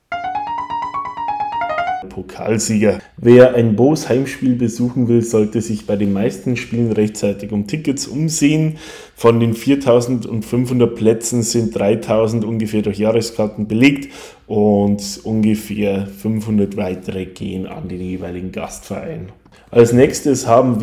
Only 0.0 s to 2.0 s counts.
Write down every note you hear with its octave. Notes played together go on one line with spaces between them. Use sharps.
F5
F#5
G#5
A#5
B5
A#5
B5
C#6
B5
A#5
G#5
G#5
A#5
F5
D#5
F5
F#5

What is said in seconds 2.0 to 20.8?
Pokalsieger. Wer ein Boos Heimspiel besuchen will, sollte sich bei den meisten Spielen rechtzeitig um Tickets umsehen. Von den 4500 Plätzen sind 3000 ungefähr durch Jahreskarten belegt und ungefähr 500 weitere gehen an den jeweiligen Gastverein. Als nächstes haben